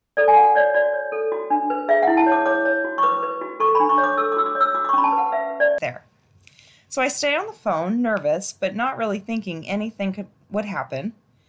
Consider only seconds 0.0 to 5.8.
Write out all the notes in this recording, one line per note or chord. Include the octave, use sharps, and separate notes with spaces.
A4 D5
G#5
F#4 F#5
C#5 D5
F#4 D5
C#5
A4
F#4
D4
B4
G#4 E5
F#5
E4
A5
C#5
D6
C#5 D6
C#5
F#4
C#6
B4 D6
B4
F#4
A4 C#6
B5
D4
C#6
C#5
D6
A4 E6
D6
F#4 E6
D6
C#5
E6
F#4 D6
D6
C#6
C#4 B5
A5
B4
F#5
B4 E5
B4
D5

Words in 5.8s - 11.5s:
there. So I stay on the phone, nervous, but not really thinking anything could, would happen.